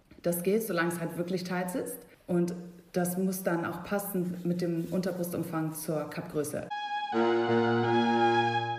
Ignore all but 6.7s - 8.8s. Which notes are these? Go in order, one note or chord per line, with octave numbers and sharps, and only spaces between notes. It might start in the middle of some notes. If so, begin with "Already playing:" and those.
Already playing: G#5
A#2 F#5
A#2
A#2 G#5
G#5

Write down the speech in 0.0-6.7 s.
Das geht, solange es halt wirklich tight sitzt. Und das muss dann auch passen mit dem Unterbrustumfang zur Cupgröße.